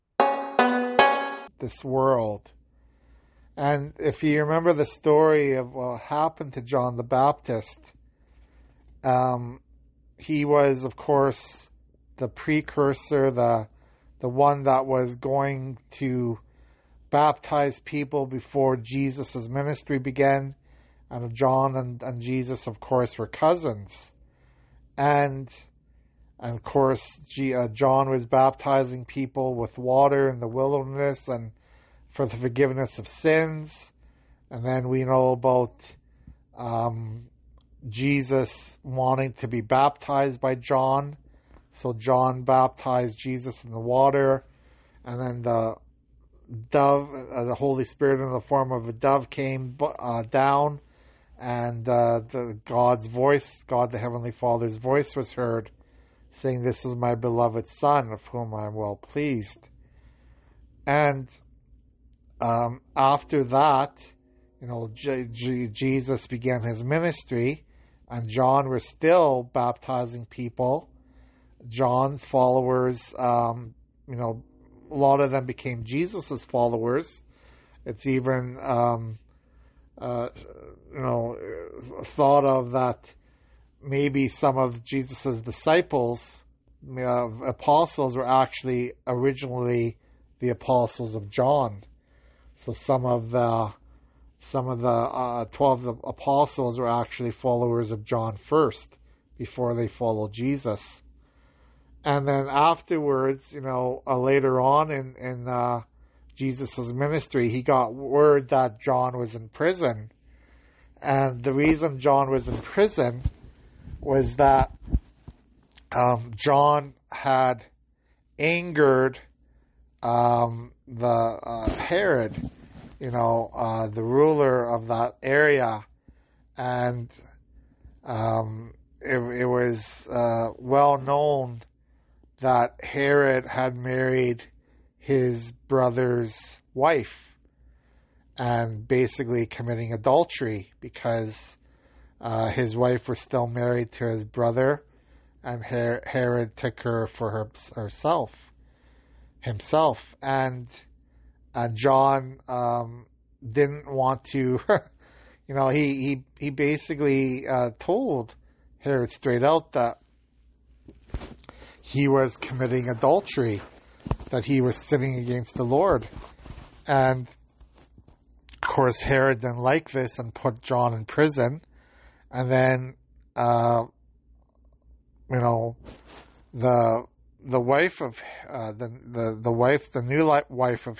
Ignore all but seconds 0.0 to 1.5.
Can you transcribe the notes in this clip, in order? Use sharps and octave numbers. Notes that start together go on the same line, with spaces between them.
C#4
B3
C#4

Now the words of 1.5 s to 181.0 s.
this world. And if you remember the story of what happened to John the Baptist, um, he was, of course, the precursor, the the one that was going to baptize people before Jesus' ministry began. And John and, and Jesus, of course, were cousins. And, and of course, G, uh, John was baptizing people with water in the wilderness and for the forgiveness of sins. And then we know about um, Jesus wanting to be baptized by John. So John baptized Jesus in the water. And then the dove, uh, the Holy Spirit in the form of a dove came uh, down. And uh, the God's voice, God the Heavenly Father's voice was heard saying, This is my beloved Son of whom I am well pleased. And um, after that, you know, J- J- Jesus began his ministry, and John was still baptizing people. John's followers, um, you know, a lot of them became Jesus's followers. It's even, um, uh, you know, thought of that maybe some of Jesus's disciples, uh, apostles, were actually originally the apostles of John. So some of the some of the uh, twelve apostles were actually followers of John first before they followed Jesus, and then afterwards, you know, uh, later on in in uh, Jesus's ministry, he got word that John was in prison, and the reason John was in prison was that um, John had angered um, the uh, Herod, you know, uh, the ruler of that area, and um, it, it, was uh, well known that Herod had married his brother's wife and basically committing adultery because uh, his wife was still married to his brother, and Her- Herod took her for her- herself himself, and and John um, didn't want to. you know, he he he basically uh, told Herod straight out that he was committing adultery, that he was sinning against the Lord, and of course Herod didn't like this and put John in prison, and then uh, you know the the wife of uh, the, the the wife, the new wife of